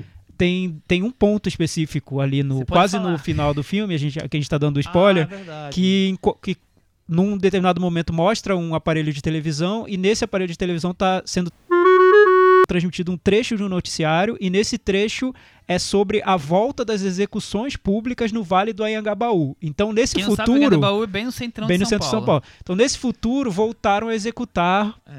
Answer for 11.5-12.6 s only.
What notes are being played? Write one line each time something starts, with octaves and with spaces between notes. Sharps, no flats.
F4
F#4
F#4
G#4
F#4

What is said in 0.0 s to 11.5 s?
Tem, tem um ponto específico ali no quase falar. no final do filme, a gente, que a gente está dando spoiler, Ah, que, que num determinado momento mostra um aparelho de televisão e nesse aparelho de televisão está sendo